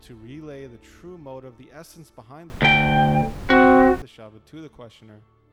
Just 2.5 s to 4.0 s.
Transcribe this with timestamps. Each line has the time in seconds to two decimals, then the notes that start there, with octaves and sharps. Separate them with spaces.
2.62 D2 G5
3.50 C4 F#4